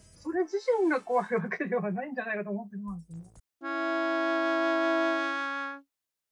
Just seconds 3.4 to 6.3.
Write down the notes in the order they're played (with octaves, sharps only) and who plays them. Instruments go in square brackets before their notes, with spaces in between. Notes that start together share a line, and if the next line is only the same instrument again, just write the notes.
[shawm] C#4 [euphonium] E4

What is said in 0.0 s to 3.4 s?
それ自身が怖いわけではないんじゃないかと思ってますね。